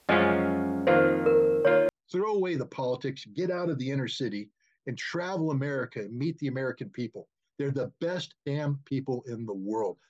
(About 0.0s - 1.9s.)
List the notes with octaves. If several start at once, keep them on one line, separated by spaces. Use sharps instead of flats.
F#2 F3 G#3 C#4 F4 D#5
F2 D#3 A#3 F4 C5
A#4
D#3 A#3 F4 C#5